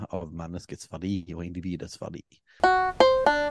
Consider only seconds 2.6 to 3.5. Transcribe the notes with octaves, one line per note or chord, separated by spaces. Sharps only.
F#4
C5
D4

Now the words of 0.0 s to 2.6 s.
av menneskets verdi og individets verdi.